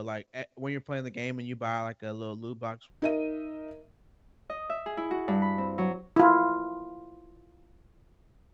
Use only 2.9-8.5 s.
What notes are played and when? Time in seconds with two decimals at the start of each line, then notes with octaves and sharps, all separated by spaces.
3.02 D#4 A#4 D#5 E5 D#7
4.50 D#5
4.70 E5
4.86 G#4
4.97 E4
5.11 F#4
5.28 G2
5.42 B5
5.58 C4
5.78 F#3
6.16 E4 F4